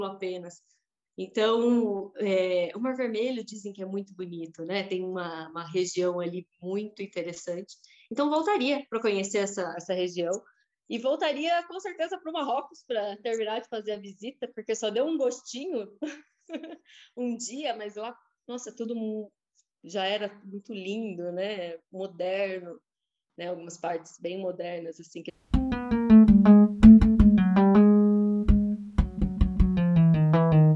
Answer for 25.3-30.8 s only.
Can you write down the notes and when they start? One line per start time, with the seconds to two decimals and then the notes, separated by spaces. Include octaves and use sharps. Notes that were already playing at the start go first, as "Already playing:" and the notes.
25.54 C4
25.72 B3
25.91 A#3
26.10 A3
26.28 G3
26.45 G#3
26.83 A3
27.01 A3
27.19 G#3
27.37 F#3
27.56 G3
27.75 G#3
28.48 G#3
28.98 F#3
29.22 F#3
29.41 F#3
29.60 F#3
29.77 F3
29.96 E3
30.14 D#3
30.33 E3
30.52 D#3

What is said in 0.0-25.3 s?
apenas. Então, é, o Mar Vermelho dizem que é muito bonito, né? Tem uma, uma região ali muito interessante. Então, voltaria para conhecer essa, essa região. E voltaria com certeza para o Marrocos para terminar de fazer a visita, porque só deu um gostinho um dia, mas lá, nossa, tudo já era muito lindo, né? Moderno, né? Algumas partes bem modernas assim que